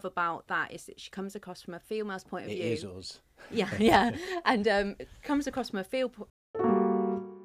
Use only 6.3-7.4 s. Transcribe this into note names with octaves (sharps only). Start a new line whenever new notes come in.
G3 A#3 F#4 A4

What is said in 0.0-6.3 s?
about that is that she comes across from a female's point of It view. is us. Yeah, yeah, and um, comes across from a feel,